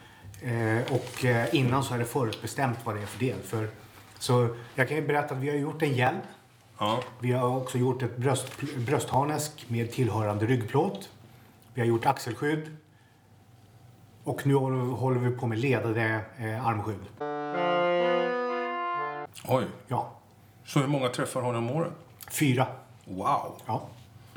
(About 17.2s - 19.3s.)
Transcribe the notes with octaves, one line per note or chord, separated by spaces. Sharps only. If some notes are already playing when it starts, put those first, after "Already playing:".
Already playing: D3
F3
B3
F4
D3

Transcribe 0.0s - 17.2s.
Eh, och eh, innan så är det förutbestämt vad det är för del. För, så jag kan ju berätta att vi har gjort en hjälm. Ja. Vi har också gjort ett bröst, bröstharnesk med tillhörande ryggplåt. Vi har gjort axelskydd. Och nu håller vi på med ledade eh, armskydd.